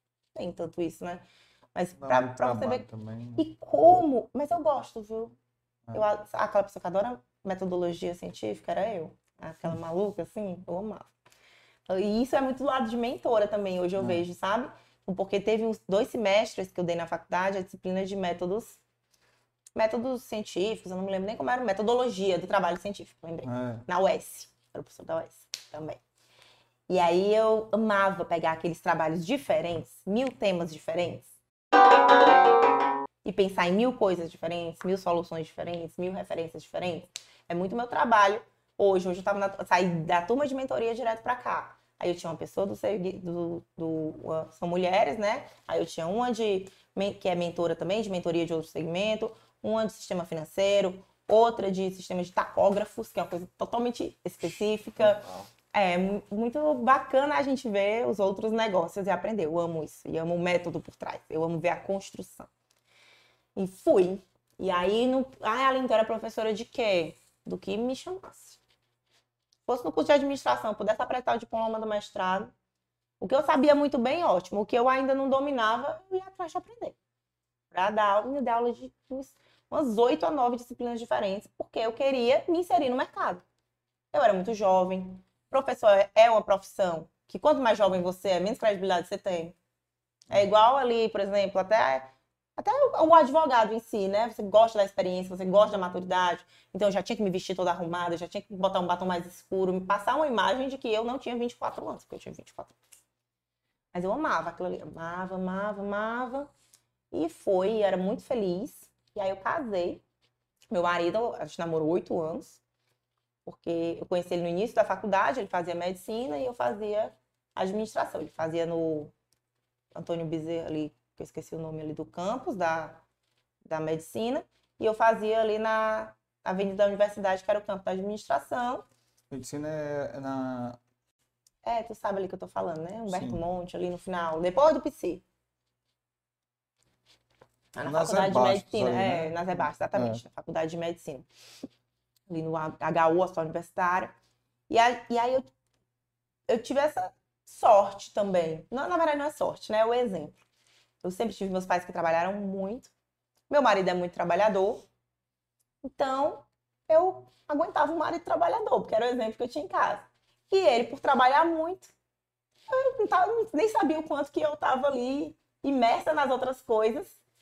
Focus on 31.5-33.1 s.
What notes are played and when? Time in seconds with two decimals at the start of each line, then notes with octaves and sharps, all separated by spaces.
31.73 B3 F4 G4
31.85 C4
31.90 C#3 B3 C#4
32.08 C#3 B3 C#4
32.20 C#4
32.27 F#3 C4
32.45 A#3
32.62 C#3
32.80 C#3